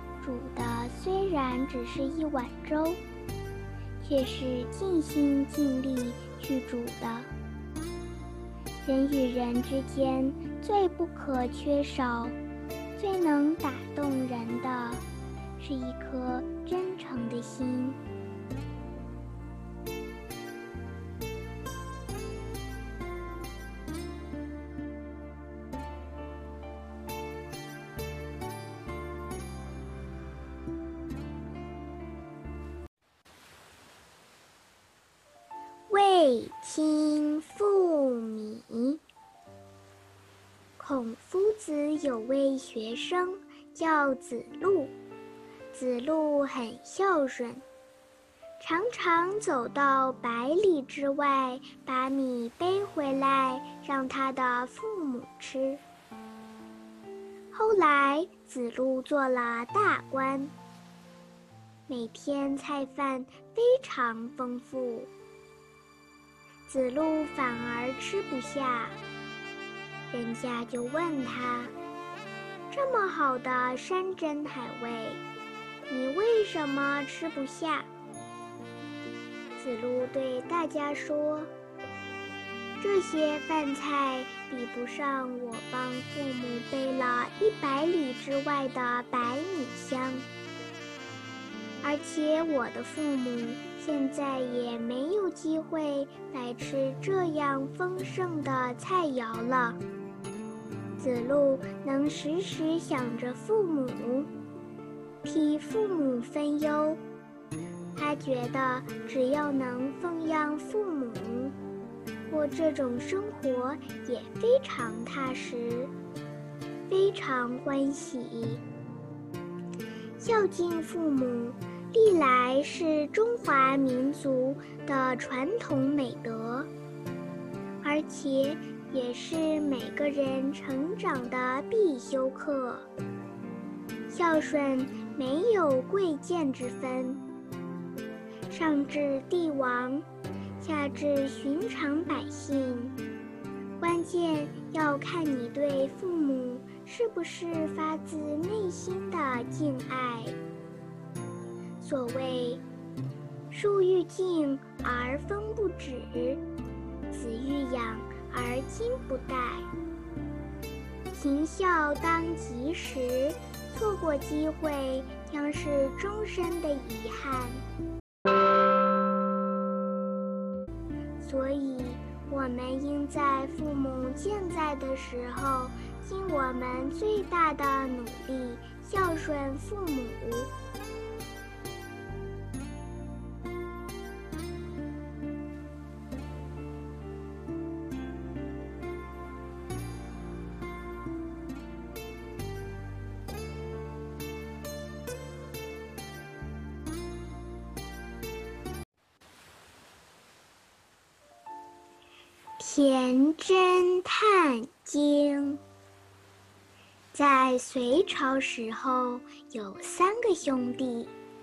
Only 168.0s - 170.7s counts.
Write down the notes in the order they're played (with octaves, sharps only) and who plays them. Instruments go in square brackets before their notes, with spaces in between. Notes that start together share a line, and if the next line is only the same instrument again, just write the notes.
[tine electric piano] G3 C5 E6